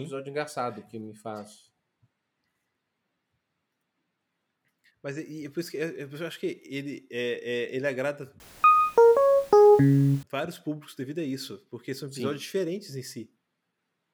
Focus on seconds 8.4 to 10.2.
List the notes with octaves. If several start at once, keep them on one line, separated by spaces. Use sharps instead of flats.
D#6
A#4
C#5
G#4
C#3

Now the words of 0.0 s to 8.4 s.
episódio engraçado que me faz. Mas e, e por isso que é- eu acho que ele, é, é, ele agrada